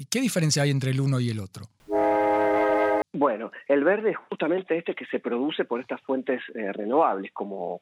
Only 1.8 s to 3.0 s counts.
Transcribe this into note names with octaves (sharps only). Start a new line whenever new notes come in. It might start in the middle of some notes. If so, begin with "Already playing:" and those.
D#4 G#4 C5 E5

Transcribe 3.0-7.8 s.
Bueno, el verde es justamente este que se produce por estas fuentes eh, renovables, como